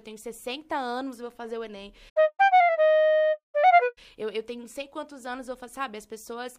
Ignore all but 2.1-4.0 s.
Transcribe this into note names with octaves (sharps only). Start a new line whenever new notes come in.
D#5
G5
F#5
F5
E5
D#5
D5
F#5
F5
B4